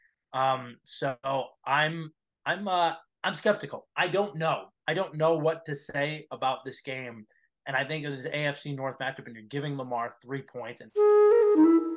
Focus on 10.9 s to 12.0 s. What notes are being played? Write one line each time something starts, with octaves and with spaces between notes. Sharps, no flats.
G#4
A#4
G#4
D#4
E4